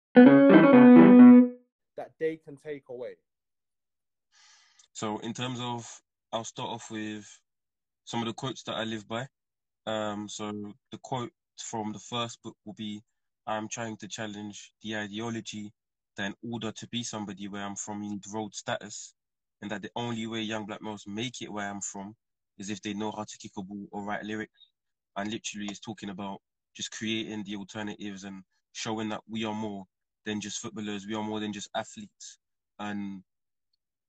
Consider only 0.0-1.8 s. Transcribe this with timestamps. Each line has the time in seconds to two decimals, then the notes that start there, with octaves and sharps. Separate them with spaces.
0.17 B3
0.26 C#3 C#4
0.50 E3 G3 D#4
0.63 C#4
0.73 C#3 B3
0.96 E3 G3
1.19 B2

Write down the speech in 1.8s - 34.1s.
that they can take away. So in terms of, I'll start off with some of the quotes that I live by. Um, so the quote from the first book will be, I'm trying to challenge the ideology that in order to be somebody where I'm from, you need road status, and that the only way young black males make it where I'm from is if they know how to kick a ball or write lyrics. And literally is talking about just creating the alternatives and showing that we are more than just footballers, we are more than just athletes. And